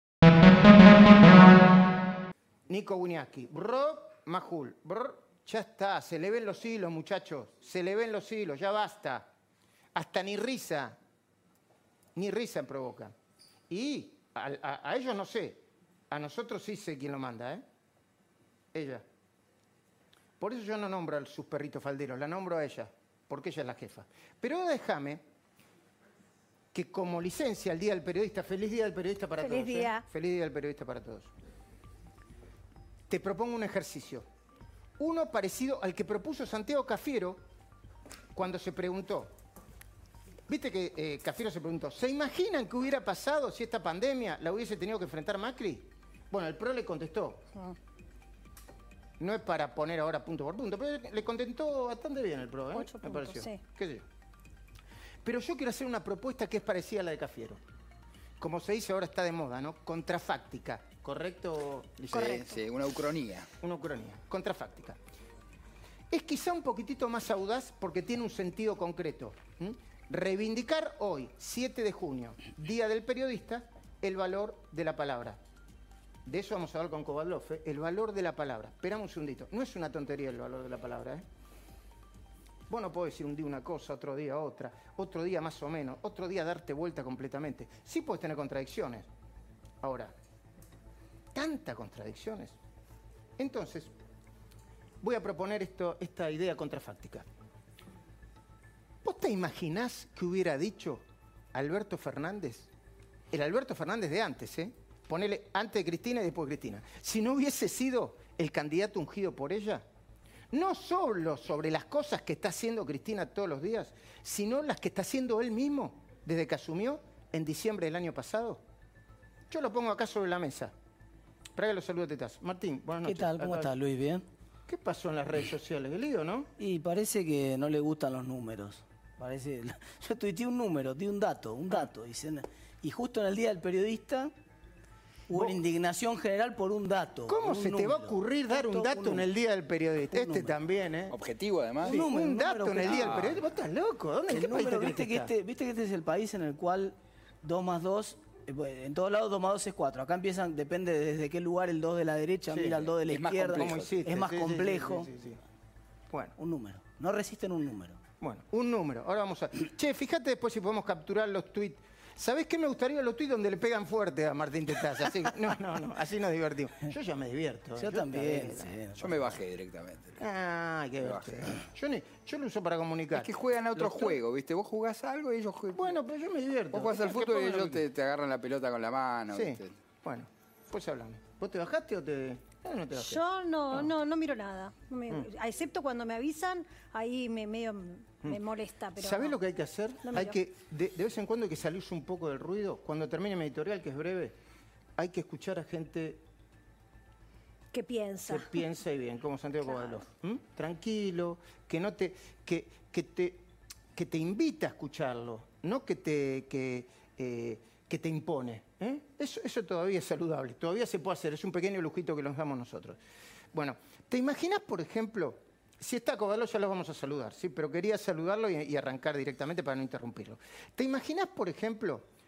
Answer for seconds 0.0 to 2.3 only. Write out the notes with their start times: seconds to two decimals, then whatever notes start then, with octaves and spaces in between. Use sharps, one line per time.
0.22 E3
0.43 F#3
0.64 G#3
0.79 F#3
0.86 G#3
1.06 G#3
1.23 E3
1.28 F#3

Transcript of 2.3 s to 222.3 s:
Nico Buñaski. Brup, Majul. ya está, se le ven los hilos, muchachos. Se le ven los hilos, ya basta. Hasta ni risa, ni risa provoca. Y a, ellos no sé, a nosotros sí sé quién lo manda, ¿eh? Ella. Por eso yo no nombro a sus perritos falderos, la nombro a ella, porque ella es la jefa. Pero déjame que como licencia el Día del Periodista, feliz Día del Periodista para Feliz todos. ¿eh? día. Feliz Día del Periodista para todos. Te propongo un ejercicio. Uno parecido al que propuso Santiago Cafiero cuando se preguntó. Viste que eh, Cafiero se preguntó, ¿se imaginan qué hubiera pasado si esta pandemia la hubiese tenido que enfrentar Macri? Bueno, el PRO le contestó. No es para poner ahora punto por punto, pero le contentó bastante bien el PRO, ¿eh? Ocho Me puntos, pareció. sí. ¿Qué sé yo? Pero yo quiero hacer una propuesta que es parecida a la de Cafiero. Como se dice ahora está de moda, ¿no? Contrafáctica. ¿Correcto? Correcto. Sí, sí, una ucronía. Una ucronía. Contrafáctica. Es quizá un poquitito más audaz porque tiene un sentido concreto. Reivindicar hoy, 7 de junio, Día del Periodista, el valor de la palabra. De eso vamos a hablar con Kovalov, ¿eh? el valor de la palabra. Esperamos un segundito. No es una tontería el valor de la palabra, ¿eh? Vos no podés decir un día una cosa, otro día otra, otro día más o menos, otro día darte vuelta completamente. Sí puedes tener contradicciones. Ahora, tantas contradicciones. Entonces, voy a proponer esto, esta idea contrafáctica. ¿Vos te imaginás que hubiera dicho Alberto Fernández? El Alberto Fernández de antes, ¿eh? Ponele antes de Cristina y después de Cristina. Si no hubiese sido el candidato ungido por ella, no solo sobre las cosas que está haciendo Cristina todos los días, sino las que está haciendo él mismo desde que asumió en diciembre del año pasado. Yo lo pongo acá sobre la mesa. Para que lo saludo, Tetas. Martín, buenas ¿Qué noches. tal? ¿Cómo estás, Luis? ¿Bien? ¿Qué pasó en las redes sociales? ¿Qué lío, no? Y parece que no le gustan los números. Parece... Yo tuiteé un número, di un dato, un dato. Dicen... Y justo en el Día del Periodista hubo una indignación general por un dato. ¿Cómo un se te va a número. ocurrir dar un dato en número. el Día del Periodista? Un Este número. también, ¿eh? Objetivo, además. Sí, Un número, un un dato número en el Día del. Periodista. ¿Vos estás loco? ¿Dónde, ¿En El qué país número, crees viste que, este, viste que este es el país en el cual 2 más 2, en todos lados 2 más 2 es 4. Acá empiezan, depende desde qué lugar el 2 de la derecha, Sí. mira el 2 de la Es más izquierda. complejo. ¿Cómo hiciste? Es más Sí, sí, sí, complejo. sí, sí, sí. Bueno, Un número. No resisten un número. bueno, un número. Ahora vamos a... Che, fíjate después si podemos capturar los tweets. ¿Sabés qué me gustaría los tweets donde le pegan fuerte a Martín Tetaz? Así, no, no, no, así nos divertimos. Yo ya me divierto. Yo también, también. sí. Yo me bajé directamente. Ah, qué bajé. Yo, ni- yo lo uso para comunicar. Es que juegan a otro Los juego, ¿viste? Vos jugás algo y ellos juegan. Bueno, pero yo me divierto. Vos jugás al fútbol y ellos te, te agarran la pelota con la mano, Sí, ¿viste? bueno, pues hablamos. ¿Vos te bajaste o te.? No, te. Yo no, no, no miro nada. Me- Mm. Excepto cuando me avisan, ahí me medio me molesta. Pero ¿Sabés no. lo que hay que hacer? No hay que, de, de vez en cuando hay que salirse un poco del ruido. Cuando termine mi editorial, que es breve, hay que escuchar a gente ¿Qué piensa? que piensa y bien, como Santiago Claro. Kovalov. ¿m? Tranquilo, que no te, que, que te, que te invita a escucharlo, no que te, que, eh, que te impone. ¿eh? Eso, todavía es saludable, todavía se puede hacer, es un pequeño lujito que nos damos nosotros. Bueno, ¿te imaginas, por ejemplo, si está Kovalov ya lo vamos a saludar, ¿sí? pero quería saludarlo y, y arrancar directamente para no interrumpirlo. ¿Te imaginas, por ejemplo,